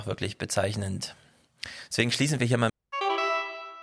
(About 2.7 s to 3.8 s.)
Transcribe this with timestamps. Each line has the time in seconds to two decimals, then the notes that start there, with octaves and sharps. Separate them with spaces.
2.93 C#5
3.01 G4
3.10 E4
3.18 E5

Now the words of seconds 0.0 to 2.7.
doch wirklich bezeichnend. Deswegen schließen wir hier mal